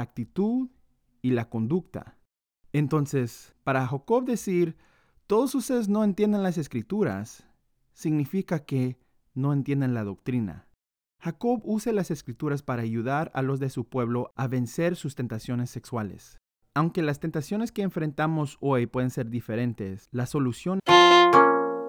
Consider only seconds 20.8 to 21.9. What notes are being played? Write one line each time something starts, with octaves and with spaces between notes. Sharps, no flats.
F3 F4
A#3 C#4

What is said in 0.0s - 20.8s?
actitud y la conducta. Entonces, para Jacob decir, todos ustedes no entienden las escrituras, significa que no entienden la doctrina. Jacob usa las escrituras para ayudar a los de su pueblo a vencer sus tentaciones sexuales. Aunque las tentaciones que enfrentamos hoy pueden ser diferentes, la solución